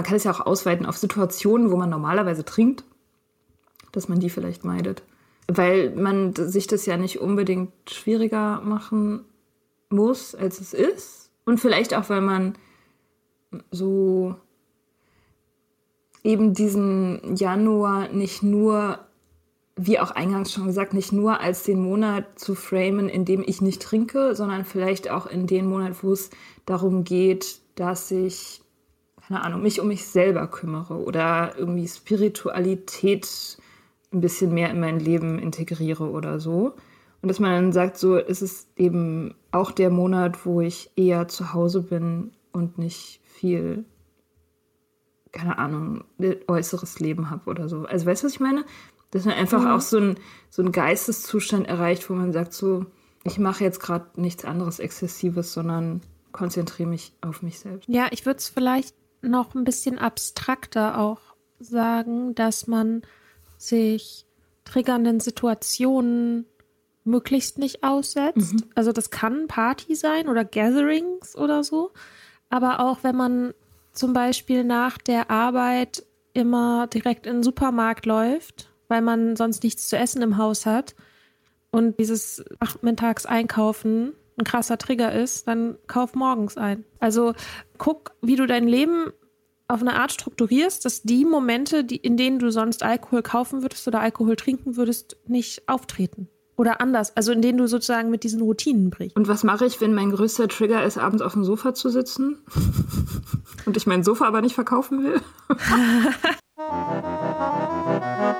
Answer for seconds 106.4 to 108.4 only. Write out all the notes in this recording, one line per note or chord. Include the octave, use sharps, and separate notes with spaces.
D#4
F2 D4
C3 E3 G3
F2 D#4
C3 E3 G3
F2
C#4
C3 E3 G3 D4
D#4
F2 E4
C3 E3 G3
B2 F#4
G#3 B3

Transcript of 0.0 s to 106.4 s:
kann es ja auch ausweiten auf Situationen, wo man normalerweise trinkt, dass man die vielleicht meidet. Weil man sich das ja nicht unbedingt schwieriger machen muss, als es ist. Und vielleicht auch, weil man so eben diesen Januar nicht nur, wie auch eingangs schon gesagt, nicht nur als den Monat zu framen, in dem ich nicht trinke, sondern vielleicht auch in den Monat, wo es darum geht, dass ich, keine Ahnung, mich um mich selber kümmere oder irgendwie Spiritualität ein bisschen mehr in mein Leben integriere oder so. Und dass man dann sagt, so, es ist eben auch der Monat, wo ich eher zu Hause bin und nicht viel, keine Ahnung, äußeres Leben habe oder so. Also weißt du, was ich meine? Dass man einfach auch so ein so einen Geisteszustand erreicht, wo man sagt, so, ich mache jetzt gerade nichts anderes Exzessives, sondern konzentriere mich auf mich selbst. Ja, ich würde es vielleicht noch ein bisschen abstrakter auch sagen, dass man sich triggernden Situationen möglichst nicht aussetzt. Also das kann Party sein oder Gatherings oder so. Aber auch wenn man zum Beispiel nach der Arbeit immer direkt in den Supermarkt läuft, weil man sonst nichts zu essen im Haus hat und dieses nachmittags einkaufen ein krasser Trigger ist, dann kauf morgens ein. Also guck, wie du dein Leben auf eine Art strukturierst, dass die Momente, die, in denen du sonst Alkohol kaufen würdest oder Alkohol trinken würdest, nicht auftreten. Oder anders, also in denen du sozusagen mit diesen Routinen brichst. Und was mache ich, wenn mein größter Trigger ist, abends auf dem Sofa zu sitzen und ich mein Sofa aber nicht verkaufen will?